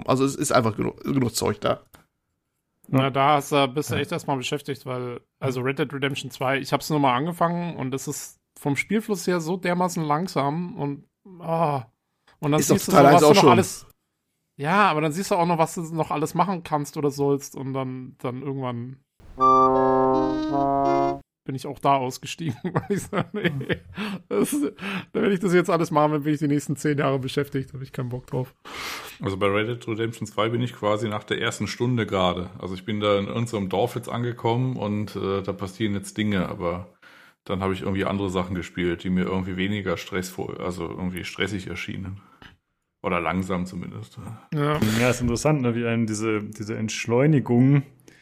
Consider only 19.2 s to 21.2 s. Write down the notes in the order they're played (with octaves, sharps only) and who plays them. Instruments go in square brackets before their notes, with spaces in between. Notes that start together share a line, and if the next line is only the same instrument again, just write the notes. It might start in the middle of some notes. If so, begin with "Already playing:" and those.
[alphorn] C3 [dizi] D6
[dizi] C#5
D#4
[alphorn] C#3
[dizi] F4